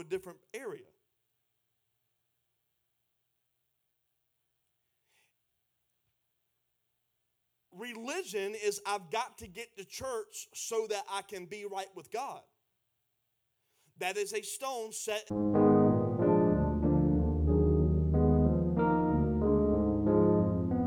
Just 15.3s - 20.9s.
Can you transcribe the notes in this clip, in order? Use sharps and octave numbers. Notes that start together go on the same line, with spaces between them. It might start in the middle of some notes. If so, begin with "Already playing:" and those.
Already playing: G#2
D#3 G#3 B3
A#2
F3 G#3 D4
D2
D3 F3 A#3 D4
D#2
D#3 F#3 D4 G#4
D#2
D#3 G#3 B3
F3
A#3 D#4 A#4
D2
D3 G#3
G#2
F3 G#3
F2
B3